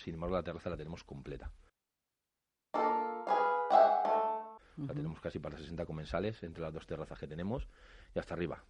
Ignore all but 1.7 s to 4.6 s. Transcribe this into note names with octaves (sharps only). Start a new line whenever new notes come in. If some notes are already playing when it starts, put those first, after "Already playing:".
A#3 F4 A4
G#4 B4 F5
G#4 E5 F#5 G5
A3